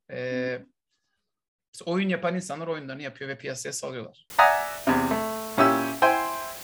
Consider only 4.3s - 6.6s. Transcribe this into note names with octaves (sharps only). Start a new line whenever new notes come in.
D5 E5 F#5 G#5 A#5 D#6
E2 C3
A3
A#2 C#4 E4 G4 E6
E4 C5 G5 G#5 C6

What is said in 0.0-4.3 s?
Ee, oyun yapan insanlar oyunlarını yapıyor ve piyasaya salıyorlar.